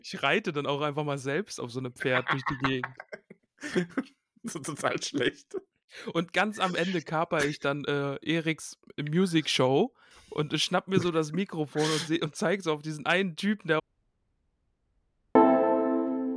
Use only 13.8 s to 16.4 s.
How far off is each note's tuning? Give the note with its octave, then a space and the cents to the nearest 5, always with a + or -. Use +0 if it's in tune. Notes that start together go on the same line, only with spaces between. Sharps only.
C4 +0 E4 +0 A4 +0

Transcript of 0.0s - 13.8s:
Ich reite dann auch einfach mal selbst auf so einem Pferd durch die Gegend. so total schlecht. Und ganz am Ende kaper ich dann äh, Eriks Music Show und schnapp mir so das Mikrofon und, und zeig so auf diesen einen Typen, der